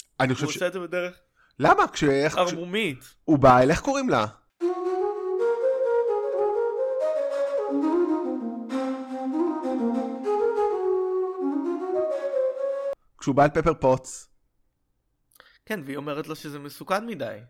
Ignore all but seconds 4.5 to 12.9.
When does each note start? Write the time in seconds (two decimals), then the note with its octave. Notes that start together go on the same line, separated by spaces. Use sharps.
4.61 F4
4.68 F#4
4.85 F#4
4.99 G#4
5.15 F#4
5.38 A#4
5.61 C5
5.84 A#4
6.08 G#4
6.23 C#5
6.33 F#4
6.39 G#4
6.54 A#4
6.77 C5
7.00 D#5
7.16 C#5
7.31 C#5
7.47 C#5
7.58 G#4
7.70 C#4
7.81 D#4
7.93 F4
8.08 D#4
8.24 C4
8.40 A#3
8.71 C4
9.09 C4
9.32 D#4
9.40 F4
9.48 D#4
9.63 C4
9.78 A#3
9.94 C4
10.25 G#4
10.40 A#4
10.55 G#4
10.71 F#4
11.41 C#4
11.53 D#4
11.64 F4
11.80 F#4
11.94 D#5
12.10 C#5
12.33 C5
12.56 C#5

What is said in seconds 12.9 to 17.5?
כשהוא בא אל פפר פוטס. כן, והיא אומרת לו שזה מסוכן מדי.